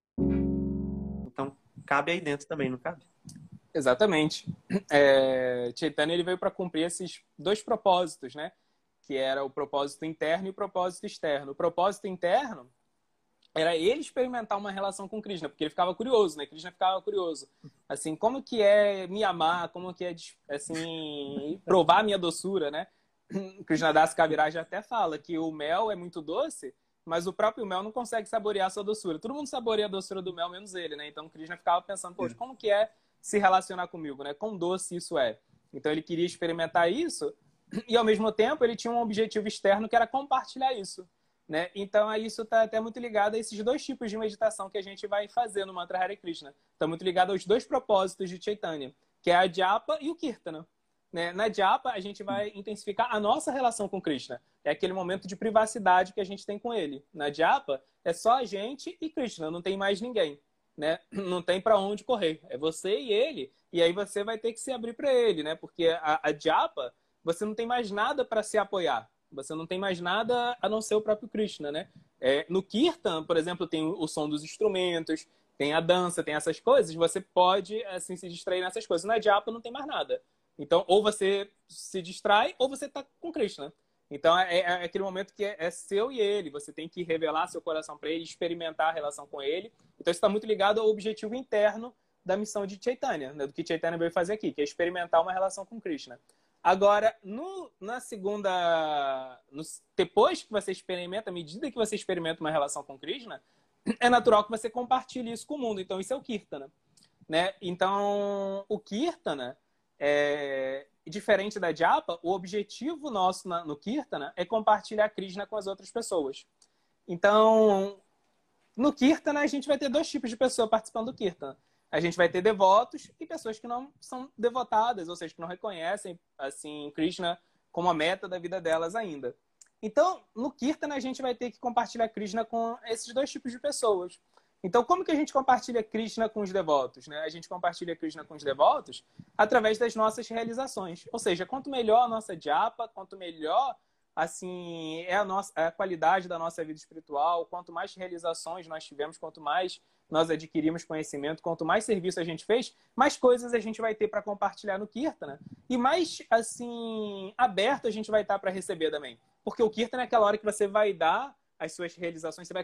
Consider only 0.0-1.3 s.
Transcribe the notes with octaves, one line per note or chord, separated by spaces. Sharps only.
C#2 C#3 F#3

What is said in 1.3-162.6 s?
Então, cabe aí dentro também, não cabe? Exatamente. É, Chaitanya ele veio para cumprir esses dois propósitos, né? que era o propósito interno e o propósito externo. O propósito interno era ele experimentar uma relação com Krishna, porque ele ficava curioso, né? Krishna ficava curioso. Assim, como que é me amar, como que é, assim, provar minha doçura, né? Krishna Das Kaviraj até fala que o mel é muito doce, mas o próprio mel não consegue saborear a sua doçura. Todo mundo saboreia a doçura do mel, menos ele, né? Então Krishna ficava pensando, poxa, como que é se relacionar comigo, né? Quão doce isso é. Então ele queria experimentar isso, e ao mesmo tempo ele tinha um objetivo externo que era compartilhar isso. Né? Então isso está até muito ligado a esses dois tipos de meditação que a gente vai fazer no Mantra Hare Krishna. Está muito ligado aos dois propósitos de Chaitanya, que é a Japa e o Kirtana. Né? Na Japa, a gente vai intensificar a nossa relação com Krishna. É aquele momento de privacidade que a gente tem com ele. Na Japa, é só a gente e Krishna, não tem mais ninguém. Né? Não tem para onde correr. É você e ele. E aí você vai ter que se abrir para ele, né? Porque a, a Japa você não tem mais nada para se apoiar. Você não tem mais nada a não ser o próprio Krishna, né? É, no Kirtan, por exemplo, tem o som dos instrumentos, tem a dança, tem essas coisas. Você pode, assim, se distrair nessas coisas. Na Japa não tem mais nada. Então, ou você se distrai, ou você está com Krishna. Então, é, é, aquele momento que é, é, seu e ele. Você tem que revelar seu coração para ele, experimentar a relação com ele. Então, isso está muito ligado ao objetivo interno da missão de Chaitanya, né? do que Chaitanya veio fazer aqui, que é experimentar uma relação com Krishna. Agora, no, na segunda. No, depois que você experimenta, à medida que você experimenta uma relação com Krishna, é natural que você compartilhe isso com o mundo. Então, isso é o Kirtana. Né? Então, o Kirtana, é, diferente da Japa, o objetivo nosso na, no Kirtana é compartilhar Krishna com as outras pessoas. Então, no Kirtana, a gente vai ter dois tipos de pessoa participando do Kirtana a gente vai ter devotos e pessoas que não são devotadas, ou seja, que não reconhecem assim Krishna como a meta da vida delas ainda. Então, no Kirtana, a gente vai ter que compartilhar Krishna com esses dois tipos de pessoas. Então, como que a gente compartilha Krishna com os devotos? Né? A gente compartilha Krishna com os devotos através das nossas realizações. Ou seja, quanto melhor a nossa japa, quanto melhor assim é a nossa é a qualidade da nossa vida espiritual, quanto mais realizações nós tivemos, quanto mais nós adquirimos conhecimento, quanto mais serviço a gente fez, mais coisas a gente vai ter para compartilhar no Kirtana e mais assim aberto a gente vai estar para receber também. Porque o Kirtana é aquela hora que você vai dar as suas realizações, você vai